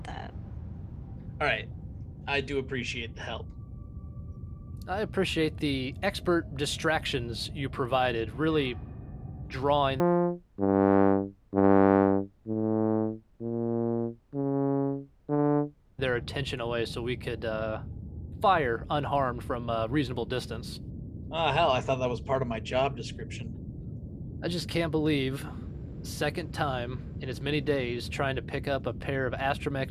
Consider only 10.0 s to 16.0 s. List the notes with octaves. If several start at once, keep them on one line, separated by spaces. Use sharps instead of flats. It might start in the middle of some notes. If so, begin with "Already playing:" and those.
Already playing: F3
G2
G2
A2
A#2
C#3
D3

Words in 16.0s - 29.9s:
their attention away so we could uh, fire unharmed from a reasonable distance. Oh, hell, I thought that was part of my job description. I just can't believe, second time in as many days trying to pick up a pair of astromech